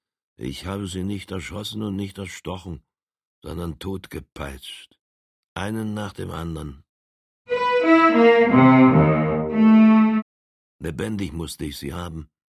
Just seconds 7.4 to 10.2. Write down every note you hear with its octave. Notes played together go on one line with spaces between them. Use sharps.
B4
E4
A#3
C3
D#2
A3